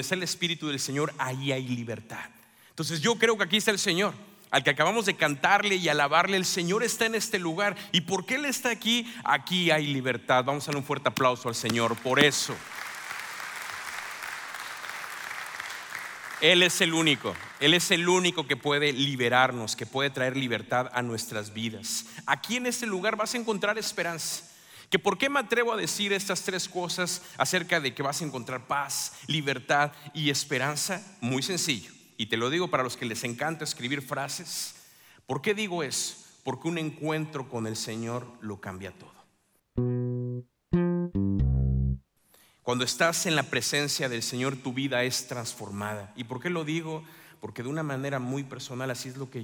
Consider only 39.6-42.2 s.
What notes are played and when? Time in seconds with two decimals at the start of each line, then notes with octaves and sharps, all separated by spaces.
39.78 B2
40.73 F3
41.15 G2
41.39 C2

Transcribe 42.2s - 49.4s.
Cuando estás en la presencia del Señor, tu vida es transformada. ¿Y por qué lo digo? Porque de una manera muy personal así es lo que